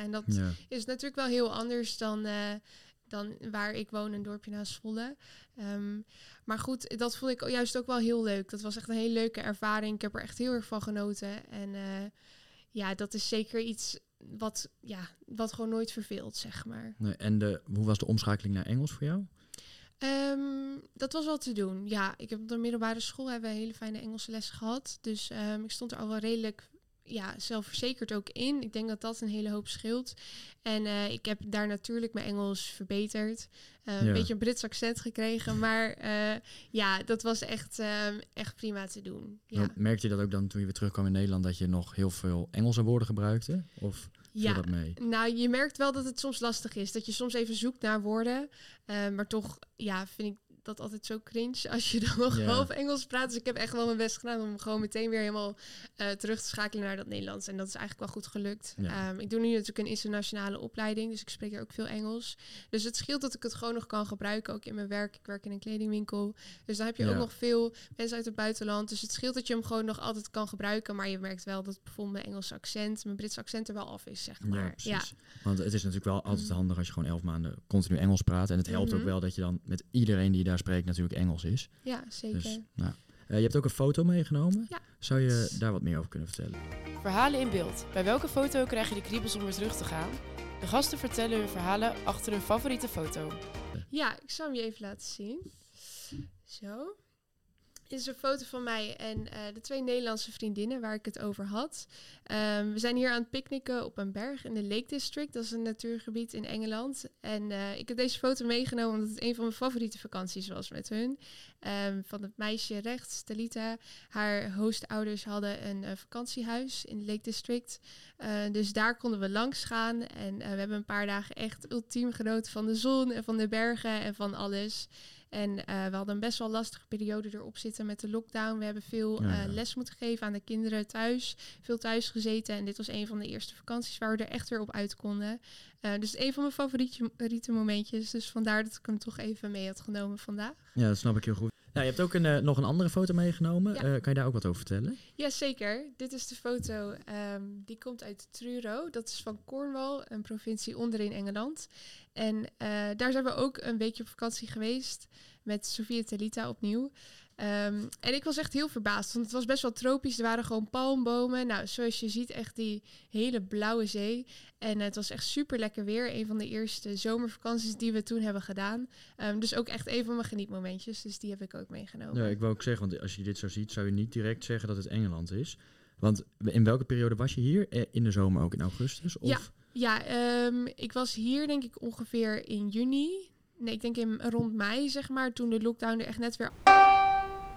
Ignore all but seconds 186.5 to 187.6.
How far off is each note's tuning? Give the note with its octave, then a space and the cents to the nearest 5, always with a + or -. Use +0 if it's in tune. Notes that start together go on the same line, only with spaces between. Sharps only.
G4 -10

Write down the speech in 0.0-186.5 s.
En dat Ja. is natuurlijk wel heel anders dan, eh, dan waar ik woon, een dorpje naast Zwolle. Ehm, maar goed, dat vond ik juist ook wel heel leuk. Dat was echt een hele leuke ervaring. Ik heb er echt heel erg van genoten. En eh, ja, dat is zeker iets wat, ja, wat gewoon nooit verveelt, zeg maar. Nee, en de, hoe was de omschakeling naar Engels voor jou? Ehm, dat was wel te doen. Ja, ik heb op de middelbare school hebben we hele fijne Engelse lessen gehad. Dus ehm, ik stond er al wel redelijk ja, zelfverzekerd ook in. Ik denk dat dat een hele hoop scheelt. En eh, ik heb daar natuurlijk mijn Engels verbeterd. Eh, Ja. Een beetje een Brits accent gekregen. Maar eh, ja, dat was echt, echt prima te doen. Ja. Merkte je dat ook dan toen je weer terugkwam in Nederland dat je nog heel veel Engelse woorden gebruikte? Of Ja, dat mee? Nou, je merkt wel dat het soms lastig is. Dat je soms even zoekt naar woorden. Maar toch, ja, vind ik dat altijd zo cringe als je dan nog half Engels praat. Dus ik heb echt wel mijn best gedaan om gewoon meteen weer helemaal eh, terug te schakelen naar dat Nederlands. En dat is eigenlijk wel goed gelukt. Ehm, ik doe nu natuurlijk een internationale opleiding, dus ik spreek er ook veel Engels. Dus het scheelt dat ik het gewoon nog kan gebruiken, ook in mijn werk. Ik werk in een kledingwinkel. Dus dan heb je ook nog veel mensen uit het buitenland. Dus het scheelt dat je hem gewoon nog altijd kan gebruiken. Maar je merkt wel dat bijvoorbeeld mijn Engelse accent, mijn Britse accent er wel af is, zeg maar. Ja, precies. Want het is natuurlijk wel altijd handig als je gewoon elf maanden continu Engels praat. En het helpt ook Mhm. wel dat je dan met iedereen die je daar spreekt natuurlijk Engels is. Ja, zeker. Dus, nou. Eh, je hebt ook een foto meegenomen. Ja. Zou je daar wat meer over kunnen vertellen? Verhalen in beeld. Bij welke foto krijg je de kriebels om weer terug te gaan? De gasten vertellen hun verhalen achter hun favoriete foto. Ja, ik zal hem je even laten zien. Zo. Is een foto van mij en eh, de twee Nederlandse vriendinnen waar ik het over had. Ehm, we zijn hier aan het picknicken op een berg in de Lake District. Dat is een natuurgebied in Engeland. En eh, ik heb deze foto meegenomen omdat het een van mijn favoriete vakanties was met hun. Ehm, van het meisje rechts, Talita. Haar hoostouders hadden een eh, vakantiehuis in de Lake District. Dus daar konden we langs gaan. En we hebben een paar dagen echt ultiem genoten van de zon en van de bergen en van alles. En eh, we hadden een best wel lastige periode erop zitten met de lockdown. We hebben veel Ja, ja. eh, les moeten geven aan de kinderen thuis. Veel thuis gezeten. En dit was een van de eerste vakanties waar we er echt weer op uit konden. Eh, dus een van mijn favoriete momentjes. Dus vandaar dat ik hem toch even mee had genomen vandaag. Ja, dat snap ik heel goed. Ja, je hebt ook een, nog een andere foto meegenomen. Ja. Kan je daar ook wat over vertellen? Jazeker, dit is de foto. ehm, die komt uit Truro. Dat is van Cornwall, een provincie onderin Engeland. En eh, daar zijn we ook een weekje op vakantie geweest met Sofia Telita opnieuw. Ehm, en ik was echt heel verbaasd, want het was best wel tropisch. Er waren gewoon palmbomen. Nou, zoals je ziet, echt die hele blauwe zee. En het was echt super lekker weer. Een van de eerste zomervakanties die we toen hebben gedaan. Ehm, dus ook echt een van mijn genietmomentjes. Dus die heb ik ook meegenomen. Ja, ik wou ook zeggen, want als je dit zo ziet, zou je niet direct zeggen dat het Engeland is. Want in welke periode was je hier? Eh, In de zomer ook in augustus? Of? Ja. Ja, ehm, ik was hier denk ik ongeveer in juni. Nee, ik denk in rond mei, zeg maar, toen de lockdown er echt net weer